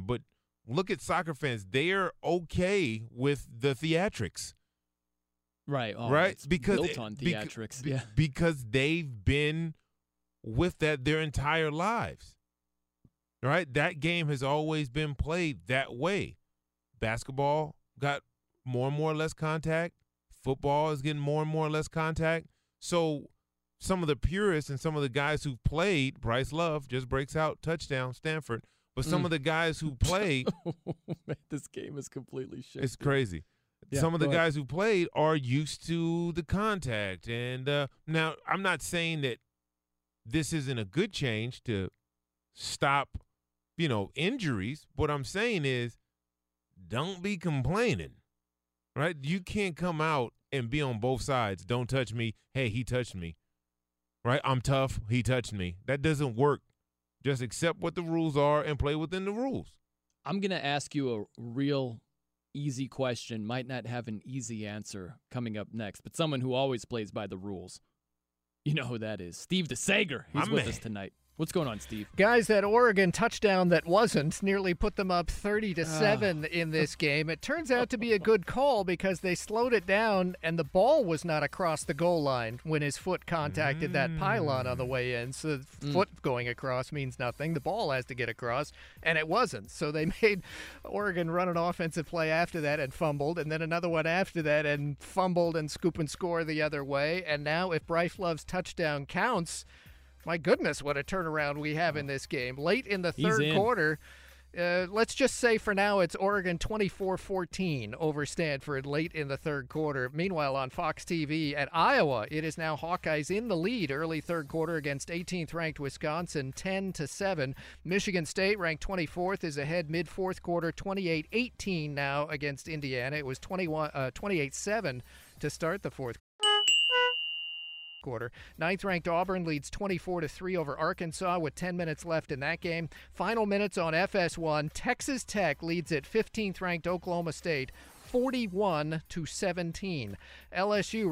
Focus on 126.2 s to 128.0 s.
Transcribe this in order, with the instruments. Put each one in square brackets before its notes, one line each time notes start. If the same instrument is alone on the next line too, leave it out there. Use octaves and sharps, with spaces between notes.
[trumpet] G#4 [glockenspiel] F#7
[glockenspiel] F7
[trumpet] B4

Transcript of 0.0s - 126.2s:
but look at soccer fans. They're okay with the theatrics Right. Oh, right? Because built on theatrics. be- yeah. because they've been with that their entire lives. Right? That game has always been played that way. Basketball got more and more less contact. Football is getting more and more and less contact. So some of the purists and some of the guys who played, Bryce Love just breaks out touchdown, Stanford. But some Mm. of the guys who played, Man, this game is completely shit. it's crazy. Yeah, Some of the ahead. guys who played are used to the contact, and uh, now I'm not saying that this isn't a good change to stop, you know, injuries. What I'm saying is, don't be complaining, right? You can't come out and be on both sides. Don't touch me. Hey, he touched me, right? I'm tough. He touched me. That doesn't work. Just accept what the rules are and play within the rules. I'm going to ask you a real easy question. Might not have an easy answer coming up next, but someone who always plays by the rules. You know who that is. Steve DeSager. He's My with man. us tonight. What's going on, Steve? Guys, that Oregon touchdown that wasn't nearly put them up 30 to 7 in this game. It turns out to be a good call because they slowed it down and the ball was not across the goal line when his foot contacted that pylon on the way in. So the Mm. foot going across means nothing. The ball has to get across and it wasn't. So they made Oregon run an offensive play after that and fumbled and then another one after that and fumbled and scoop and score the other way. And now if Bryce Love's touchdown counts, my goodness, what a turnaround we have in this game. Late in the third in. quarter, Uh, let's just say for now it's Oregon 24 14 over Stanford late in the third quarter. Meanwhile, on Fox TV at Iowa, it is now Hawkeyes in the lead early third quarter against 18th ranked Wisconsin 10 to 7. Michigan State, ranked 24th, is ahead mid fourth quarter 28 18 now against Indiana. It was 21 uh, 28 7 to start the fourth